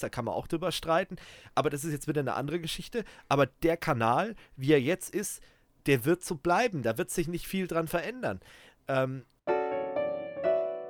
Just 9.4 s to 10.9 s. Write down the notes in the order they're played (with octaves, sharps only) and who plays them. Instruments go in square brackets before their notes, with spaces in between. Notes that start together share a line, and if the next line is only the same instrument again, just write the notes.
[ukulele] C#4 F#4 A4 [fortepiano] D5
[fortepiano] C#5
D5
C#5
[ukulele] F#4 B4 E5 [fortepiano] D5